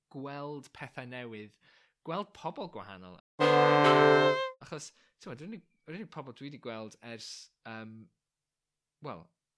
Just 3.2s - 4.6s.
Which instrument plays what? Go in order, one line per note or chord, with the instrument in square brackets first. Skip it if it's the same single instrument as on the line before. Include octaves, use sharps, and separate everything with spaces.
[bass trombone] D3 [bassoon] B3 [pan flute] D4 [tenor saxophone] C5
[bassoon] C3 [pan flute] A4